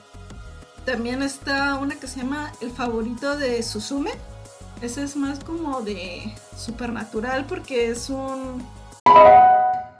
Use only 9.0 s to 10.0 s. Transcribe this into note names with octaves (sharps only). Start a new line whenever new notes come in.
B5
D#5
F#5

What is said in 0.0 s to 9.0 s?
También está una que se llama El favorito de Suzume. Ese es más como de supernatural porque es un,